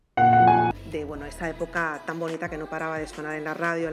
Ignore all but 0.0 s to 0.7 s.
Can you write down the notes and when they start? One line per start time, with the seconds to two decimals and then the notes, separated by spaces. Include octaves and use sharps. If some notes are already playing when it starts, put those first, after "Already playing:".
0.17 A#2 F#5
0.33 F#5
0.40 F3
0.47 G#5